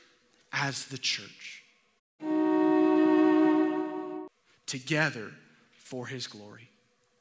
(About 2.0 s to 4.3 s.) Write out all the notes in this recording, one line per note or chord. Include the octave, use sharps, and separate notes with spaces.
D#4 F#4